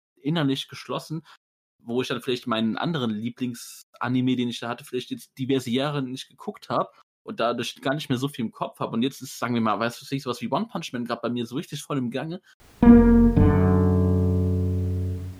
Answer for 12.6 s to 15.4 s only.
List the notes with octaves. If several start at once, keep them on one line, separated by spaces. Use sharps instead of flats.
F1 A#3
F#2 D3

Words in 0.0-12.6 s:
innerlich geschlossen, wo ich dann vielleicht meinen anderen Lieblingsanime, den ich da hatte, vielleicht jetzt diverse Jahre nicht geguckt habe und dadurch gar nicht mehr so viel im Kopf habe. Und jetzt ist, sagen wir mal, weißt du, sowas wie One Punch Man gerade bei mir so richtig voll im Gange,